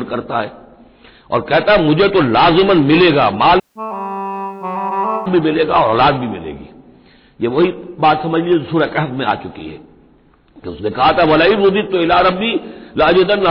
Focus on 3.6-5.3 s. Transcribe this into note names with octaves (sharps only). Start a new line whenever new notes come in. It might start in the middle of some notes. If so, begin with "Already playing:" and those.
A3
G3
F#3
G3
G3
A3